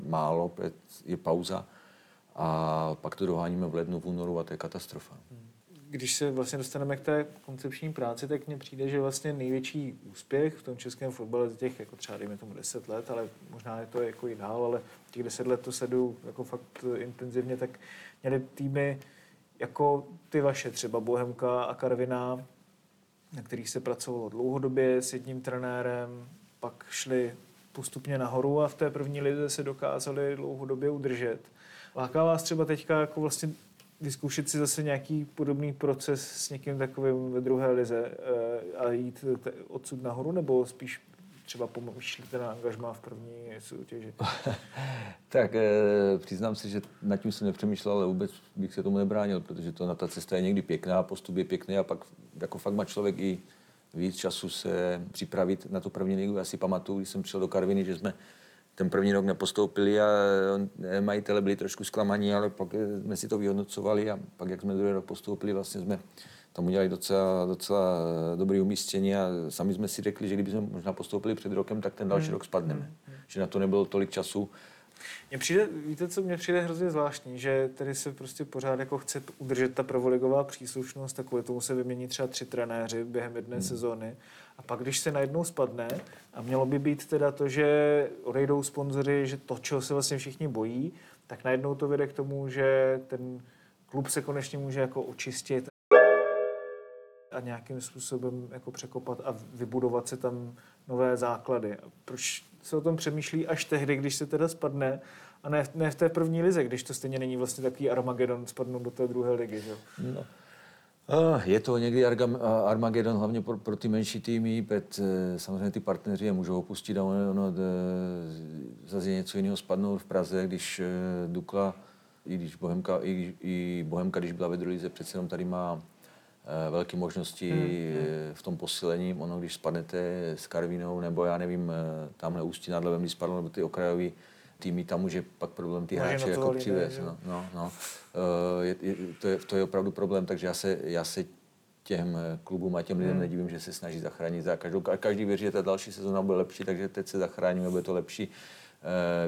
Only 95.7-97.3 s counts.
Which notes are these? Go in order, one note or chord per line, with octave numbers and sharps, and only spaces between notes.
G#4 B4 D5 D#5